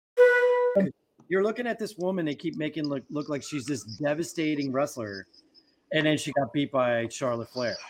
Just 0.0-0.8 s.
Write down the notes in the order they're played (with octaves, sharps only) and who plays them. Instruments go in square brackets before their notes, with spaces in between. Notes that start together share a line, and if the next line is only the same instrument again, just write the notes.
[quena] B4